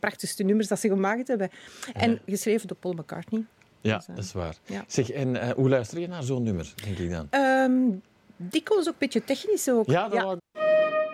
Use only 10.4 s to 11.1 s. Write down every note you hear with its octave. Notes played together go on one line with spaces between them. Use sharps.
D#5